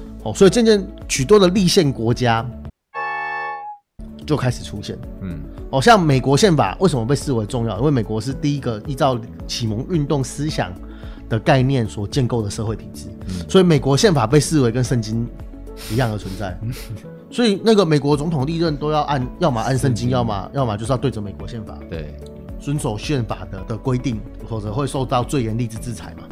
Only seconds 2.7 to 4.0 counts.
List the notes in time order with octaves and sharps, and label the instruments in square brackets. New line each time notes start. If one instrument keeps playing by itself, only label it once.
[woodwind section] D#2 A5 C#6 [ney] G#5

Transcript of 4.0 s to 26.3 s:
就开始出现。嗯哦，像美国宪法为什么被视为重要？因为美国是第一个依照启蒙运动思想的概念所建构的社会体制，嗯所以美国宪法被视为跟圣经一样的存在。所以那个美国总统历任都要按，要么按圣经，要么要么就是要对着美国宪法对，遵守宪法的的规定，否则会受到最严厉之制裁嘛。